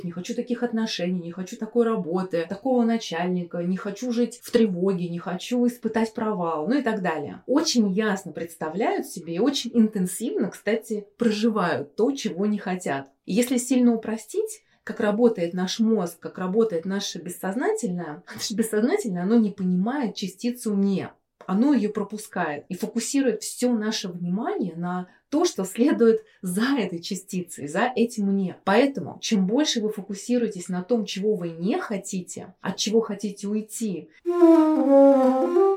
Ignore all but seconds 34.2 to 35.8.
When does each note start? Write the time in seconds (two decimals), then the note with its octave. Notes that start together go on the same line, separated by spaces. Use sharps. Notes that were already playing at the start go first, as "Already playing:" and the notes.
34.26 F4
34.41 E4
34.55 D#4
34.76 C4
34.84 C#4
35.12 C4
35.23 B3
35.26 C4
35.42 F4
35.56 G4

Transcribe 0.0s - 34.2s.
не хочу таких отношений, не хочу такой работы, такого начальника, не хочу жить в тревоге, не хочу испытать провал, ну и так далее. Очень ясно представляют себе и очень интенсивно, кстати, проживают то, чего не хотят. И если сильно упростить, как работает наш мозг, как работает наше бессознательное, наше бессознательное, оно не понимает частицу «не». Оно ее пропускает и фокусирует все наше внимание на то, что следует за этой частицей, за этим «мне». Поэтому, чем больше вы фокусируетесь на том, чего вы не хотите, от чего хотите уйти,